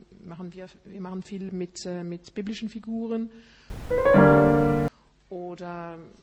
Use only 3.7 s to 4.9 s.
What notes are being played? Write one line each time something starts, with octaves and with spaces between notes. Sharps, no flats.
B4
C5
C#5
D3 G3 A#3 D5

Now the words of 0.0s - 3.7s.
Machen wir, wir machen viel mit, äh, mit biblischen Figuren